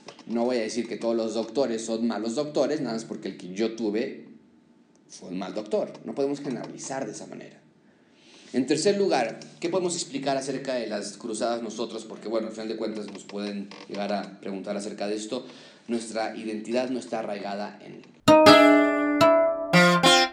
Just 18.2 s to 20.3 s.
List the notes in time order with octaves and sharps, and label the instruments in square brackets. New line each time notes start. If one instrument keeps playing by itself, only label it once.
[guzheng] D#4
[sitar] D4 [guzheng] G#4 E5
[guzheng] E4
[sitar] F3
C4 F4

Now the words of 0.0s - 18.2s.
no voy a decir que todos los doctores son malos doctores, nada más porque el que yo tuve fue un mal doctor. No podemos generalizar de esa manera. En tercer lugar, ¿qué podemos explicar acerca de las cruzadas nosotros? Porque bueno, al final de cuentas nos pueden llegar a preguntar acerca de esto. Nuestra identidad no está arraigada en